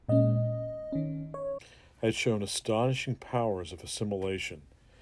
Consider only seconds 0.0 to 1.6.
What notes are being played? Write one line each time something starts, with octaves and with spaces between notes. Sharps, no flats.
A#2 G#3 C#4 D#5
D#3 C#4
C#5